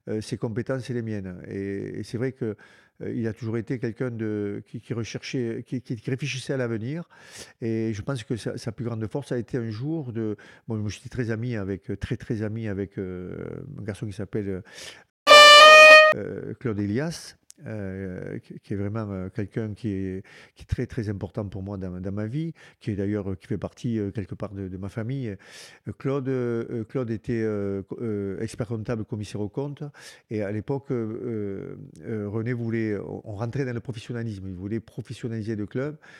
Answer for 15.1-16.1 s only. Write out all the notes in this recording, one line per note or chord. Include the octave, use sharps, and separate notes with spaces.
D5
D#5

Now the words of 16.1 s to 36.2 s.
Claude Elias. Euh, qui est vraiment euh, quelqu'un qui est, qui est très très important pour moi dans, ma vie, qui est d'ailleurs qui fait partie euh, quelque part de, ma famille. Claude, Claude était expert comptable, commissaire au compte, et à l'époque, René voulait, on rentrait dans le professionnalisme, il voulait professionnaliser le club,